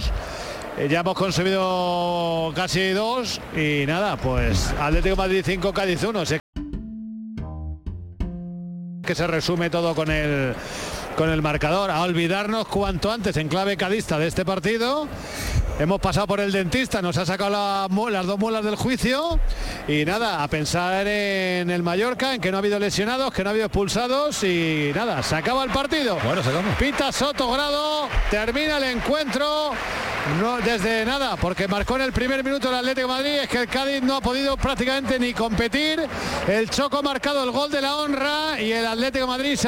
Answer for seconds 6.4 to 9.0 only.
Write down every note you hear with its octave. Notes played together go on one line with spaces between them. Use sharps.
D4
A3
D#2
F2
F3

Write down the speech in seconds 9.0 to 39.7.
que se resume todo con el con el marcador. A olvidarnos cuanto antes en clave cadista de este partido. Hemos pasado por el dentista, nos ha sacado la las dos muelas del juicio y nada, a pensar en el Mallorca, en que no ha habido lesionados, que no ha habido expulsados y nada, se acaba el partido. Bueno, se acabó. Pita Soto Grado, termina el encuentro. No, desde nada, porque marcó en el primer minuto el Atlético de Madrid, es que el Cádiz no ha podido prácticamente ni competir. El Choco ha marcado el gol de la honra y el Atlético de Madrid se